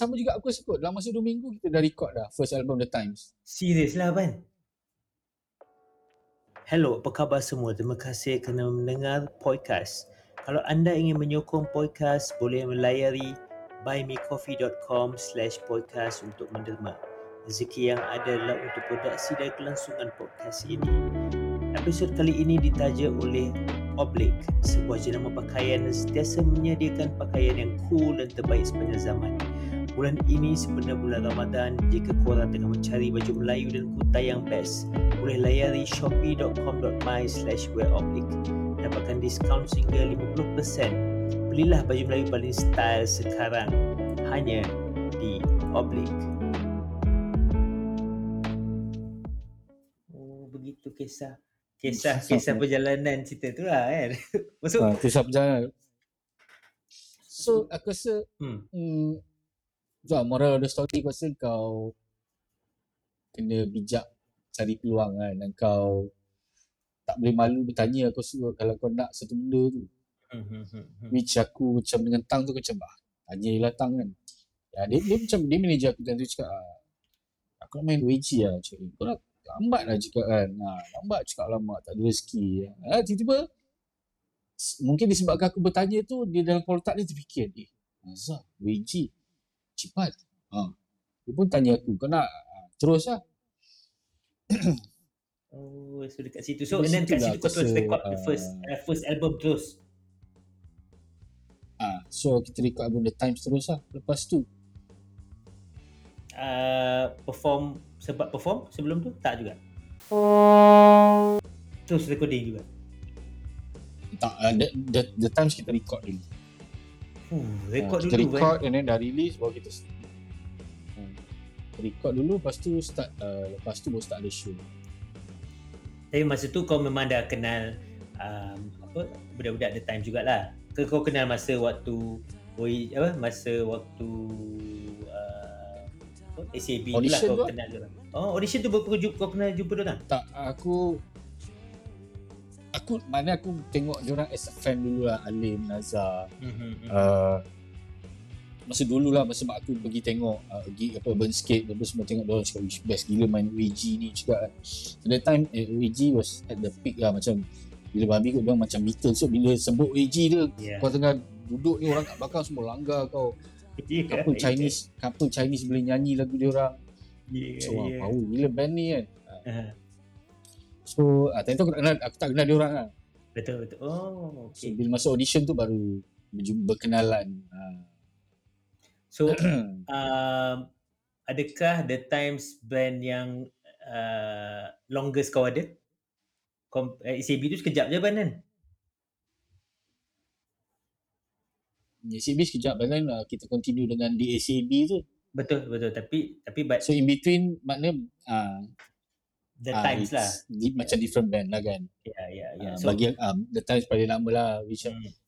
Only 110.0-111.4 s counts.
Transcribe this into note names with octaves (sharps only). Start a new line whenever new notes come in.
G#3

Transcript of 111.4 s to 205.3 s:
Terus recording juga. tak, uh, the, the, the Times kita record dulu Huh, record Ah, kita dulu record and then dah release baru kita hmm. record dulu lepas tu start uh, lepas tu baru start ada show Tapi masa tu kau memang dah kenal um, apa budak-budak the time jugalah. Ke kau kenal masa waktu oi apa masa waktu uh, ACB tu lah Audition kau kenal dia orang. Oh, audition tu baru kau jumpa, kau kenal jumpa dia orang. tak aku aku mana aku tengok dia orang as a fan dulu lah Alim Nazar Hmm. uh, masa dulu lah masa mak aku pergi tengok uh, gig apa Burn Skate apa semua tengok dia orang cakap "Wish, best gila main WG ni kan at that time eh, WG was at the peak lah macam bila babi kot dia orang macam Beatles so bila sebut WG dia Yeah. kau tengah duduk ni orang kat belakang semua langgar kau Yeah, couple Chinese couple Chinese boleh nyanyi lagu dia orang Yeah, so yeah. yeah. power gila band ni kan Uh, so uh, time tu aku tak kenal aku tak kenal dia orang lah betul betul. Oh, so okay. bila masuk audition tu baru berkenalan uh. So, um, adakah The Times band yang uh, longest kau ada? Kom- uh, ECB tu sekejap je band kan? ACB sekejap and then uh, kita continue dengan DACB tu Betul betul tapi tapi but so in between maknanya uh, The uh, Times lah. di, macam different band lah kan Ya ya ya. uh, So bagi um, The Times paling lama lah which, hmm,